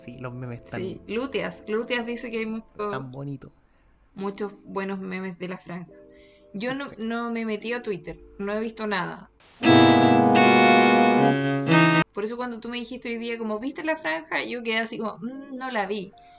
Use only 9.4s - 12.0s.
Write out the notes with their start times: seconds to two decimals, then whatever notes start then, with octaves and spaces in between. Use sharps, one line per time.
9.62 G#2 C3 G#3 A#3 B3 E4
10.34 F4 F#4
11.17 C#3
11.67 E3 D#4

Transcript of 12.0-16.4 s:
Por eso cuando tú me dijiste hoy día como, ¿viste la franja? Yo quedé así como, "Mm, no la vi.